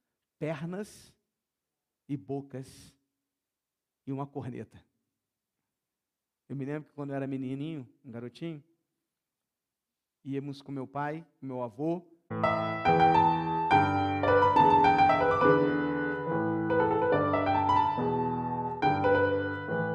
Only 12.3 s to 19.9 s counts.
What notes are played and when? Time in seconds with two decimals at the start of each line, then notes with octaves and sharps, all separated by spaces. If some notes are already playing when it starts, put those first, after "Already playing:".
Already playing: A2 E3
12.43 E5
12.85 E2 E3 G5
13.00 G5
13.14 A5
13.71 G2 D3 G5
14.23 D5
14.28 B4
14.42 B5
14.56 E2 D3 A5
14.70 A5
14.84 G5
14.98 G5
15.09 E5
15.20 B4
15.31 D6
15.41 E2 D3 B4
16.27 A2 E3
16.70 B4
16.80 A4
16.91 A4
17.02 B4
17.12 G2 D3 D5
17.33 E5
17.46 G5
17.54 A5
17.69 B5
17.76 A5
17.97 E2 B2
18.82 G2 D3 G5
19.04 B4
19.15 B4
19.68 A2 E3